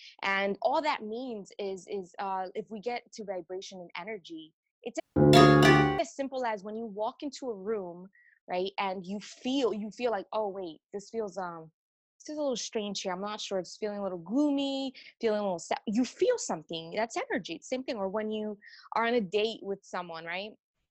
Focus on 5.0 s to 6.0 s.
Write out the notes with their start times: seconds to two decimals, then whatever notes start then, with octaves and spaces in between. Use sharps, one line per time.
5.16 D2
5.33 G#4 C#5 F5
5.62 G4 F#5